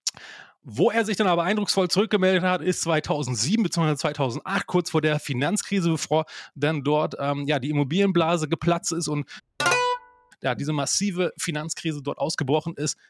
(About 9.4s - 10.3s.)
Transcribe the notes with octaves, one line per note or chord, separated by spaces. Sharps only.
D4
F4
B4